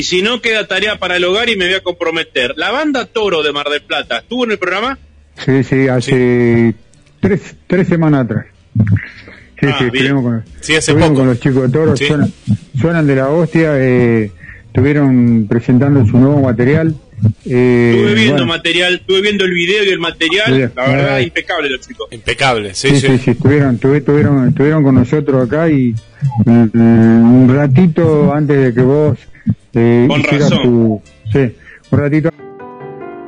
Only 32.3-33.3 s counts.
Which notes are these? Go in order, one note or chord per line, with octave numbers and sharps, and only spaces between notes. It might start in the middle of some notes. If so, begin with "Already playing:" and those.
Already playing: D3
E1 G4
E1 B3 B4
D2 G4
D3 F4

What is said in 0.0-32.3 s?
si no, queda tarea para el hogar y me voy a comprometer. La banda Toro de Mar del Plata, ¿estuvo en el programa? Sí, sí, hace Tres, tres semanas atrás. Sí, Ah, sí, estuvimos con, Sí, hace estuvimos poco. con los chicos de Toro, Sí. suenan, suenan de la hostia, eh, estuvieron presentando su nuevo material. Eh, Estuve viendo bueno, material, estuve viendo el video y el material, la verdad, Ah. impecable los chicos. Impecable, sí, Sí, sí. sí, sí, estuvieron, tuve- tuvieron, estuvieron con nosotros acá y mm, un ratito antes de que vos eh, Con hicieras razón. tu, sí, un ratito